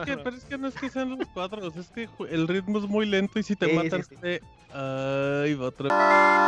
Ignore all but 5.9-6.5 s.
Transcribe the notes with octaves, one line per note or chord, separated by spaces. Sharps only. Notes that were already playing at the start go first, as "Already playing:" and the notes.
Already playing: G3 D4 F4
E5
F5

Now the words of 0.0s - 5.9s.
que, pero es que no es que sean los cuadros, es que el ritmo es muy lento y si te Sí, matan sí, sí. de ay, va otra